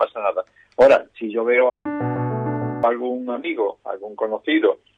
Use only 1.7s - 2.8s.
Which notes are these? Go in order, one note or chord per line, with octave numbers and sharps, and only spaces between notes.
D4
B2
B2
A3
D4
B2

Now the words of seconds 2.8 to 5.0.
a algún amigo, algún conocido,